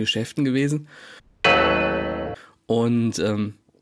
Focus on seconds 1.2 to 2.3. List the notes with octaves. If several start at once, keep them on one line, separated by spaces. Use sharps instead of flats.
A1 D#2 F#3 A3 B4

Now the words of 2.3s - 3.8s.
Und ähm,